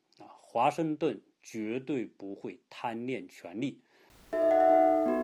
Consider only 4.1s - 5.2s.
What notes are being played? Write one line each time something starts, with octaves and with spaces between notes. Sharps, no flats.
D#4 F#4 A4 E5
D#5
F#5
E5
D#4 A4
B3 F#4